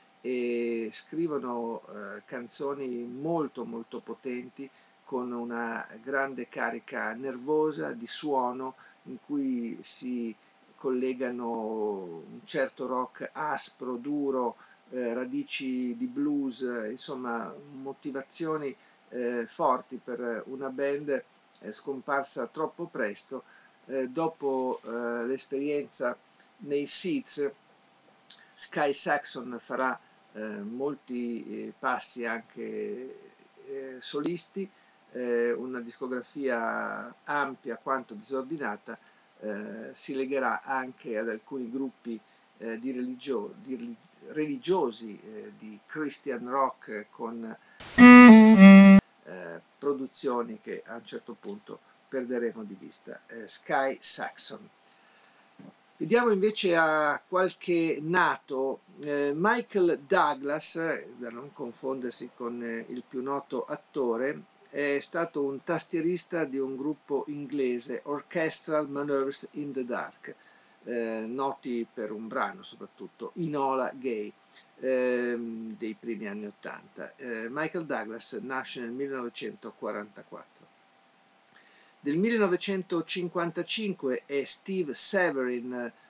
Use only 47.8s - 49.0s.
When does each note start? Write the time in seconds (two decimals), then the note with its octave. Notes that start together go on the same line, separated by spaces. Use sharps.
48.00 B3
48.28 A3
48.57 G3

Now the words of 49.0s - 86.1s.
eh, produzioni che a un certo punto perderemo di vista. Eh, Sky Saxon. Vediamo invece a qualche nato, eh, Michael Douglas, da non confondersi con il più noto attore, è stato un tastierista di un gruppo inglese, Orchestral Manoeuvres in the Dark, eh, noti per un brano soprattutto, Inola Gay ehm, dei primi anni Ottanta. Eh, Michael Douglas nasce nel 1944. Del 1955 è Steve Severin